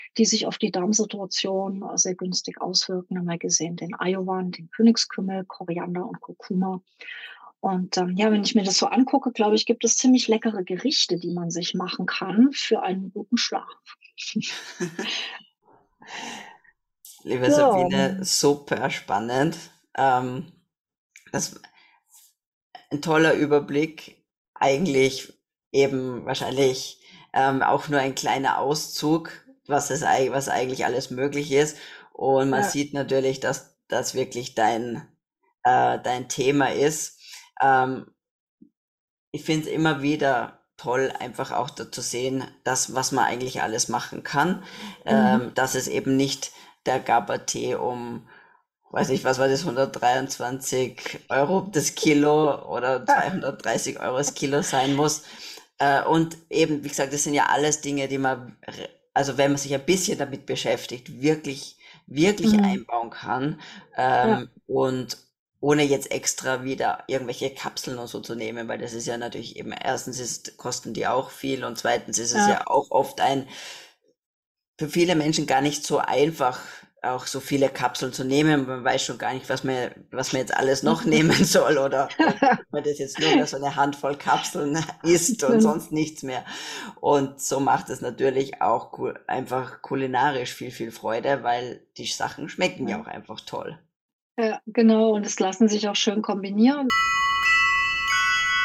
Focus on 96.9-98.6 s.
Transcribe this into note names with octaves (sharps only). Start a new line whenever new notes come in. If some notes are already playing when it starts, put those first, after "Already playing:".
Already playing: C#6 E6 B6 F#7
E6 B6 E7
F#6 C#7 F#7